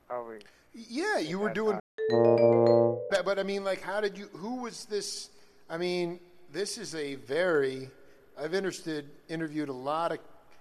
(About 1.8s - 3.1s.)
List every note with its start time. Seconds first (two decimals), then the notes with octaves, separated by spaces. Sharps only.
1.98 A4
2.10 A#2 A#4
2.25 D#5
2.38 A#2 D5
2.53 C5
2.67 B4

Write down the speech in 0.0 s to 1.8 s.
probably. Yeah, you were doing